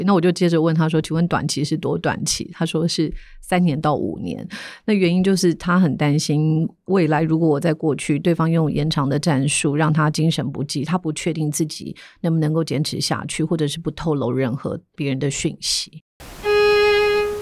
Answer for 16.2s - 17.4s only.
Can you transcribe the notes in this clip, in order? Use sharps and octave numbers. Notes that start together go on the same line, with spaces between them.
G#4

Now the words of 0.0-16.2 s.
那我就接着问他说，请问短期是多短期？他说是三年到五年。那原因就是他很担心未来，如果我在过去，对方用延长的战术让他精神不济，他不确定自己能不能够坚持下去，或者是不透露任何别人的讯息。